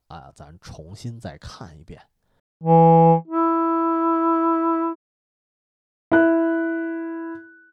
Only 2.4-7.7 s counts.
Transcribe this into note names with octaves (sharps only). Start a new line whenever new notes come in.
E3
E4
E4 F#6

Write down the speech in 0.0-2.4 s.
啊，咱重新再看一遍。